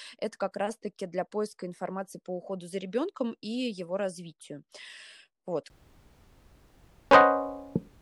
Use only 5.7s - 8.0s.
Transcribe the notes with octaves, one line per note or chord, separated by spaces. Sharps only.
C#4 B4 C5 D#5 F#5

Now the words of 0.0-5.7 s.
это как раз-таки для поиска информации по уходу за ребенком и его развитию. Вот,